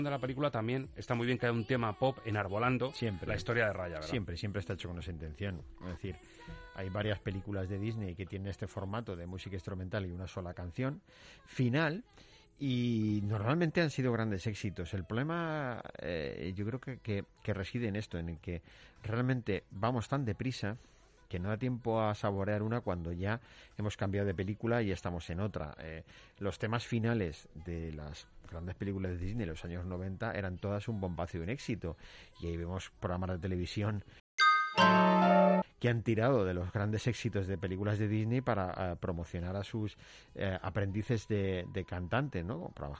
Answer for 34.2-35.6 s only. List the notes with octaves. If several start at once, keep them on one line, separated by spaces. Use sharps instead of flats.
D#6 G6 C7
F#3 E4 A4 D#5 A#5 C6 G6
D5 F5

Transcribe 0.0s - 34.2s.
de la película también está muy bien que haya un tema pop enarbolando siempre. la historia de Raya, ¿verdad? Siempre, siempre está hecho con esa intención. Es decir, hay varias películas de Disney que tienen este formato de música instrumental y una sola canción final y normalmente han sido grandes éxitos. El problema eh, yo creo que, que, que, reside en esto, en el que realmente vamos tan deprisa no da tiempo a saborear una cuando ya hemos cambiado de película y estamos en otra. Eh, los temas finales de las grandes películas de Disney de los años 90 eran todas un bombazo y un éxito. Y ahí vemos programas de televisión